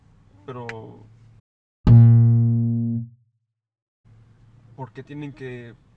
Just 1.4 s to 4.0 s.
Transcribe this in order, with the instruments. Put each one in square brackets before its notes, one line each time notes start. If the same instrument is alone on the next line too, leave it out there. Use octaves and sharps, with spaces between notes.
[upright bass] A#2